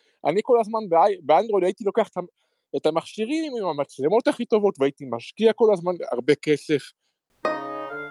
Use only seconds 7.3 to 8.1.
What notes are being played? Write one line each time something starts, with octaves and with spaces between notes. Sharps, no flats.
C#3 D#4 D#5
D3 F5